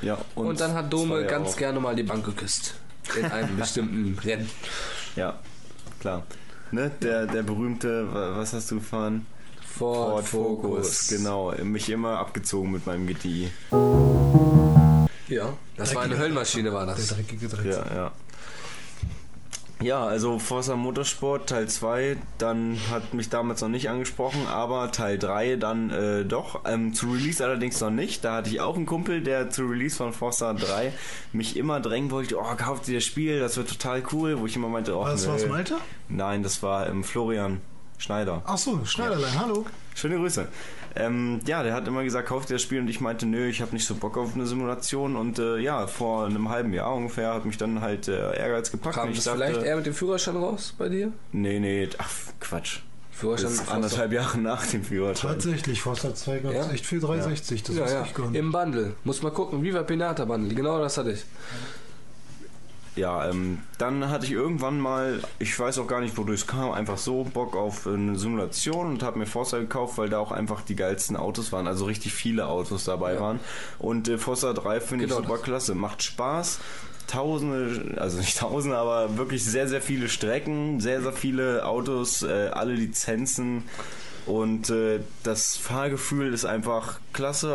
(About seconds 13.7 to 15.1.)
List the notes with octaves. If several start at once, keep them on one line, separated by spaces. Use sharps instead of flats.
B2 G#4
C#2
C#2
D#3
D#2
D#2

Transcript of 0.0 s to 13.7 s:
Ja, Und, und dann hat Dome zwei ganz auch. gerne mal die Bank geküsst. In einem bestimmten Rennen. Ja, klar. Ne, der, der berühmte, wa- was hast du gefahren? Ford, Focus. Genau, mich immer abgezogen mit meinem GTI.